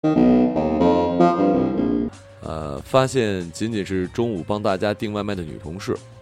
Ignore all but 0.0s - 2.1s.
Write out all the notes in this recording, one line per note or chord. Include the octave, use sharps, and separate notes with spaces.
D#3
B1
D#2
F2
F3
G2
C2
A#1